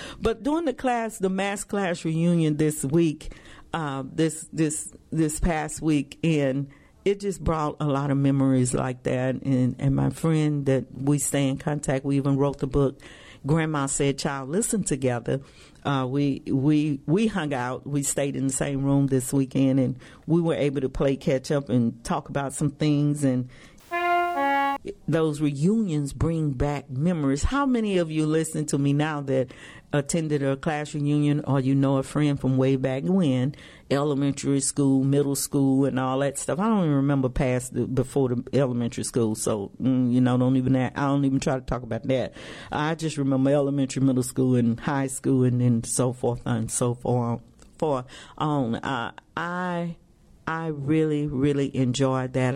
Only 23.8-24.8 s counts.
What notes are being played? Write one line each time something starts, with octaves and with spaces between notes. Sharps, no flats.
F4
C#4